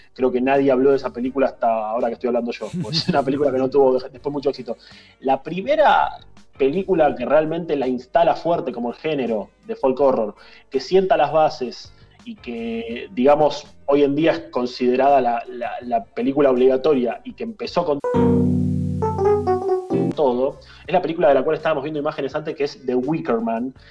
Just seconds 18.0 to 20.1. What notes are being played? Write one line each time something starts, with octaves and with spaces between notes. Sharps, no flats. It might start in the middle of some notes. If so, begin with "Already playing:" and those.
B4
F#2 D3 F#3 B3 A#4
A4
G4
G#4
F#4
G4
F#4
C3 F3 A#3 C#4 E4 G4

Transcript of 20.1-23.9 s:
todo, es la película de la cual estábamos viendo imágenes antes, que es The Wicker Man,